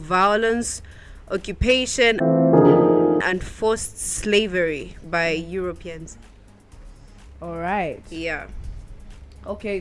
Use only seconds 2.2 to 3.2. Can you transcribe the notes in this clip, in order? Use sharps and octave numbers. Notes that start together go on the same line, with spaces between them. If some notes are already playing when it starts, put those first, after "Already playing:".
Already playing: E3 A3 C4 F4 A4
D3 F3 A#3 D#4 G#4